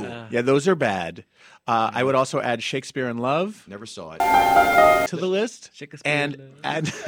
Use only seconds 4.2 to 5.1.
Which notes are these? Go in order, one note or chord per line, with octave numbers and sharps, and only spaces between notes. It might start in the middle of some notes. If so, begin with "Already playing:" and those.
Already playing: F5 G5 A5
G5
F5
D#5